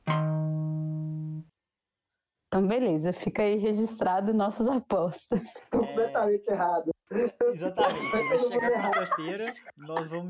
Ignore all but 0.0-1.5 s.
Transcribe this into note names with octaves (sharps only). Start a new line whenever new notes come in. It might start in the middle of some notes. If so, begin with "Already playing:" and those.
D#3 C6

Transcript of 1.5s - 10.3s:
Então, beleza, fica aí registrado nossas apostas. Completamente errado. Exatamente. Vai chegar quarta-feira, nós vamos